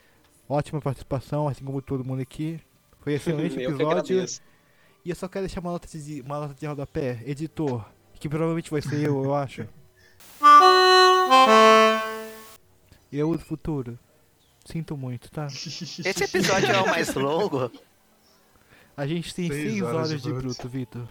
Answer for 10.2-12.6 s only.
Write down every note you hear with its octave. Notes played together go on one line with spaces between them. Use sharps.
D4
F#4
C4
A3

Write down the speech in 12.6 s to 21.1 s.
Eu do futuro. Sinto muito, tá? Esse episódio é o mais longo? A gente tem 6 horas, horas, de bruto, Vitor.